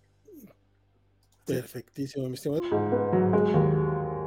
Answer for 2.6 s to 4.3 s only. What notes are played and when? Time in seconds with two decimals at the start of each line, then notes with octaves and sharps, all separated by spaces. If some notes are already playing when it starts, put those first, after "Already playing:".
Already playing: F4
2.72 G#2
2.92 B3
3.13 F#3
3.33 G#3
3.54 D#2